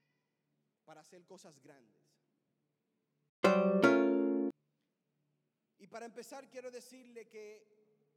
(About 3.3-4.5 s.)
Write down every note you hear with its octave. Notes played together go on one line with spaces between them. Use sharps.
F#3 G3 C5
A3 C#4 F4 A#4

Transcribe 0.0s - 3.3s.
para hacer cosas grandes.